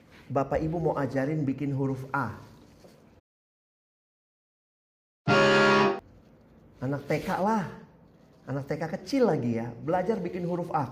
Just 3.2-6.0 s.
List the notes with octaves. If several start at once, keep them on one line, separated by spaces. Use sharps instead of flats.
G#3 B3 D#4 F4 G4 C#5 F5